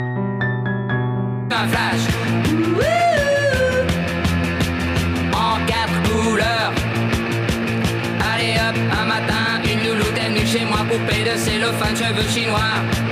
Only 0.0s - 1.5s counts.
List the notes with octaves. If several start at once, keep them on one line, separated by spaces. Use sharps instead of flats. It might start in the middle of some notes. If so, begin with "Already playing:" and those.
Already playing: B2 A#6
G3
B2 A6
G3 G#6
B2 G#6
G3